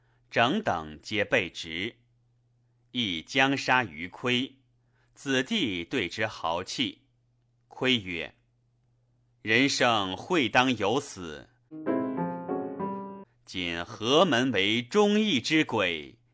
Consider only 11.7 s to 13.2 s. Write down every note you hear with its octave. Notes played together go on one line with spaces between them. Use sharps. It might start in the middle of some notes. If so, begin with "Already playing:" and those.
Already playing: D#3
G#3 C4 E4
F3
G#3 C#4 F#4
G3